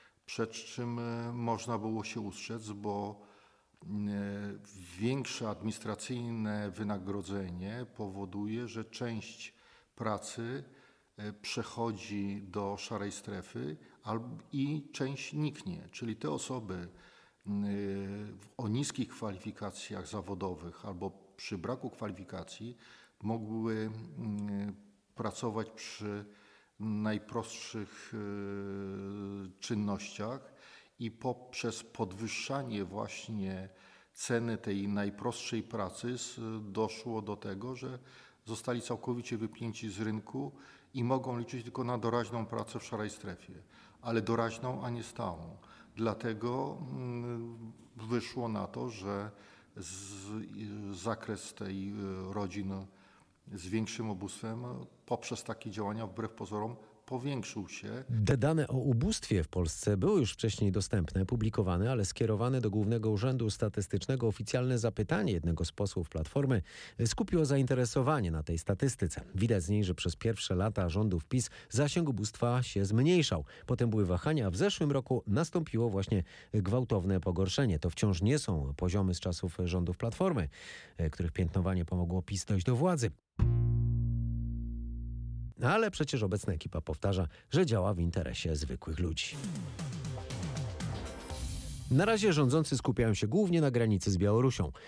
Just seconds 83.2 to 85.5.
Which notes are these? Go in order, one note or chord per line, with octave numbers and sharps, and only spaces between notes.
A#1 A#2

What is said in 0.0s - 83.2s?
przed czym e, można było się ustrzec, bo e, większe administracyjne wynagrodzenie powoduje, że część pracy e, przechodzi do szarej strefy i część niknie. Czyli te osoby o niskich kwalifikacjach zawodowych albo przy braku kwalifikacji mogły pracować przy najprostszych e, czynnościach i poprzez podwyższanie właśnie ceny tej najprostszej pracy s- doszło do tego, że zostali całkowicie wypięci z rynku i mogą liczyć tylko na doraźną pracę w szarej strefie, ale doraźną, a nie stałą. Dlatego mm, wyszło na to, że z, zakres tej e, rodzin z większym ubóstwem poprzez takie działania wbrew pozorom powiększył się. Te dane o ubóstwie w Polsce były już wcześniej dostępne, publikowane, ale skierowane do Głównego Urzędu Statystycznego oficjalne zapytanie jednego z posłów Platformy skupiło zainteresowanie na tej statystyce. Widać z niej, że przez pierwsze lata rządów PiS zasięg ubóstwa się zmniejszał. Potem były wahania, a w zeszłym roku nastąpiło właśnie gwałtowne pogorszenie. To wciąż nie są poziomy z czasów rządów Platformy, których piętnowanie pomogło PiS dojść do władzy.